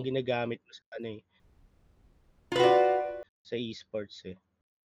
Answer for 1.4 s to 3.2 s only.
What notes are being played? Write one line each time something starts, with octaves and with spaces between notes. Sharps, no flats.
F4 F#4 B4 D5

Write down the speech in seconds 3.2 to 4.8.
sa e-sports, eh.